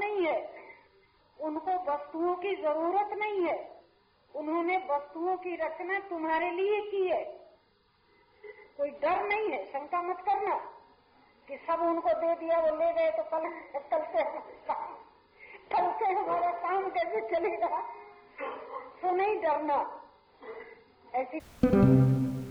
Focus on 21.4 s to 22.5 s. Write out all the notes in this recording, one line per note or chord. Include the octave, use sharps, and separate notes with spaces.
B3
G3
C3